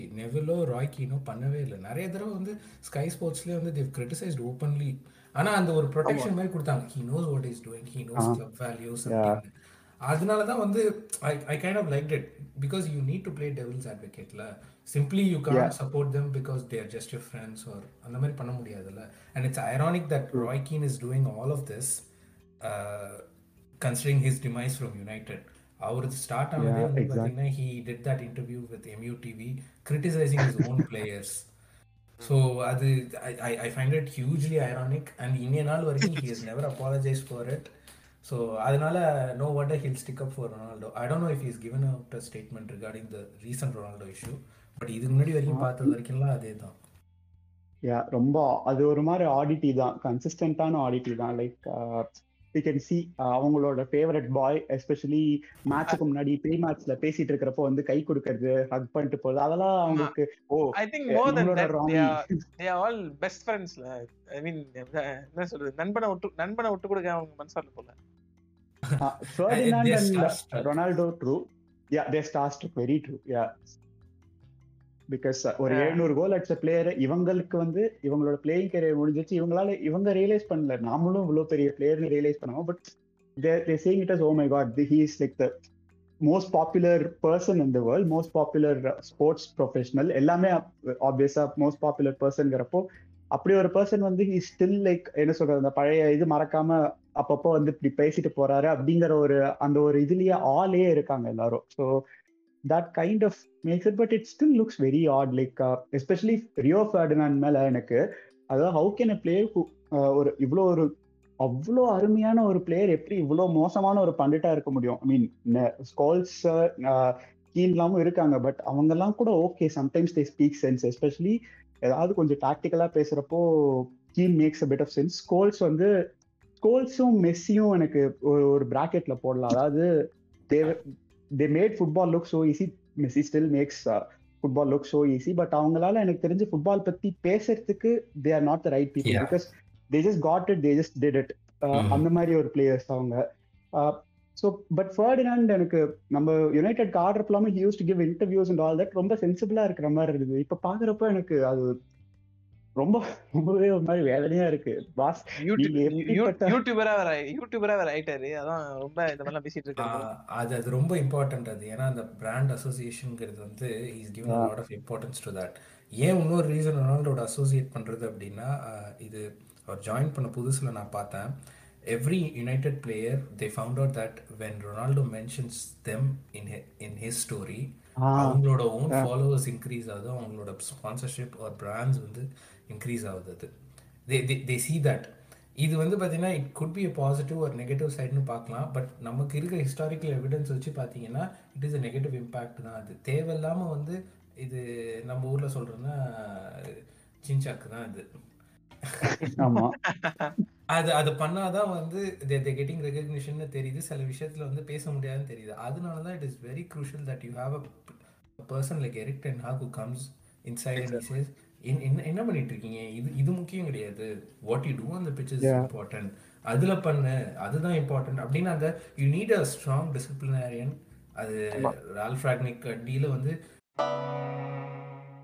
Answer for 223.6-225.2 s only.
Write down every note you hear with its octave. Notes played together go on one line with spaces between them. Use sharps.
C#3 B3 D5 E5